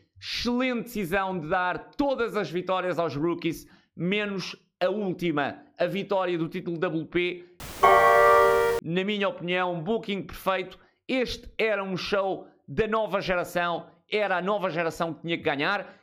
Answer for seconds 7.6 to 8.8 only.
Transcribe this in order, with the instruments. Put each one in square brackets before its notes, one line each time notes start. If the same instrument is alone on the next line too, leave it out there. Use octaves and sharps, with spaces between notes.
[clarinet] G4 [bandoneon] A#4 [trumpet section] D5 [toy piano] F5 G5 C#6